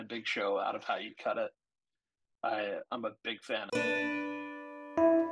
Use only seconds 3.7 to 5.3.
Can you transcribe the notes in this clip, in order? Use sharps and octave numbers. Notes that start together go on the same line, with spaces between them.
D4 B4
E4